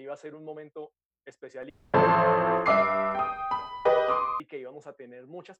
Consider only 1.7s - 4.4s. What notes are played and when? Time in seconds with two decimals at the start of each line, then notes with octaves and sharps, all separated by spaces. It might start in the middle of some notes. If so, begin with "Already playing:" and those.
1.94 A1 F2 A4 C5 A5 C6
2.66 G2 E5 D6 C7
3.15 G5 D#6
3.51 B5
3.85 G4 B4 D#5
4.08 C6 D6 D#6